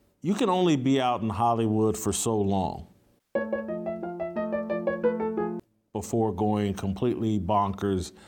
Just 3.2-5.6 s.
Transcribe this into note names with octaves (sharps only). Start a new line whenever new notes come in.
A3 C#5
C#5
F3 D#5
E5
F3 F5
E5
A3 D#5
D5
F3 D5
C#5
A3 B4
A4
F3 G#4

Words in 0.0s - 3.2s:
you can only be out in Hollywood for so long